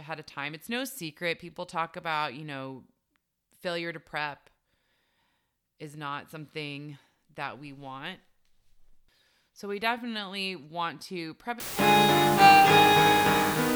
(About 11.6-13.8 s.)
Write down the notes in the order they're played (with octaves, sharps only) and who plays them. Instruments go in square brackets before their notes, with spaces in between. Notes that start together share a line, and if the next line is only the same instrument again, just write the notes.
[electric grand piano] G2 D3 G#3 D4 F4 [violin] G#4
[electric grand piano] G2 D3 G#3 D4 F4
[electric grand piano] G#1 G2 D#3 [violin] G4
[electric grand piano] G#1 G2 D#3 [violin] G#4
[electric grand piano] G#1 G2 D#3
G#1 G2 D#3
D#3 B3